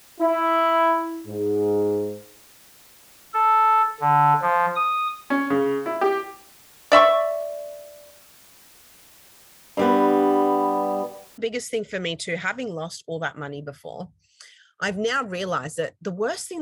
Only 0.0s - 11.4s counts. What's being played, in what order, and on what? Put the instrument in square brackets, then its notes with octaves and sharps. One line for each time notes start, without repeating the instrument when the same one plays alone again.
[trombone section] E4
G#2
[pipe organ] A4
D3
F3
D#6
[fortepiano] C#4
C#3
E4
G4
[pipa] D5 E5 C6 C#6
[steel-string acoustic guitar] G2 G3 B3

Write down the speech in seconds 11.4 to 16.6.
biggest thing for me too, having lost all that money before, I've now realized that the worst thing